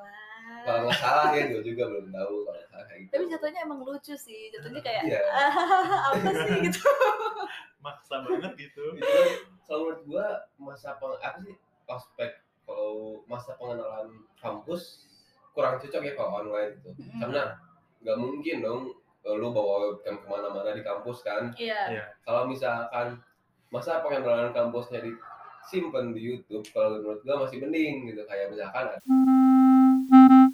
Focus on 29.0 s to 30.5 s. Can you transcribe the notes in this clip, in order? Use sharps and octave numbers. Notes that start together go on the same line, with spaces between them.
C4
C4
C4
C4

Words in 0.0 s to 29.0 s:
kalau alah. nggak salah ya gue juga belum tahu kalau nggak salah kayak gitu Tapi jatuhnya emang lucu sih. Jatuhnya kayak Iya. "Ah, apa sih gitu. maksa banget gitu Itu kalau menurut gua masa peng apa sih ospek kalau masa pengenalan kampus kurang cocok ya kalau online itu Mm-mm. karena nggak mungkin dong eh, lu bawa webcam ke mana-mana di kampus kan Iya. Iya. kalau misalkan masa pengenalan kampusnya disimpan di YouTube kalau menurut gua masih mending gitu kayak misalkan ada